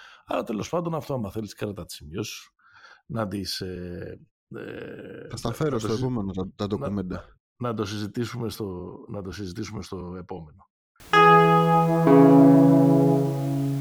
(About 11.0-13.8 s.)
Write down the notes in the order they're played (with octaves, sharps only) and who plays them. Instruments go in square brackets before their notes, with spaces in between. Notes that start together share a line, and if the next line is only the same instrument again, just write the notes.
[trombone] E3 [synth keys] G#4
[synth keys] C#3